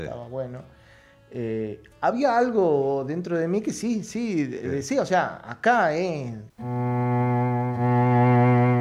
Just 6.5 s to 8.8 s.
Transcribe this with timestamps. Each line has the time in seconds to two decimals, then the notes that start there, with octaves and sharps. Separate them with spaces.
6.63 B2
7.79 B2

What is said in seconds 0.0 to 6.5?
estaba bueno, eh, había algo dentro de mí que sí, sí, de- decía, o sea, acá es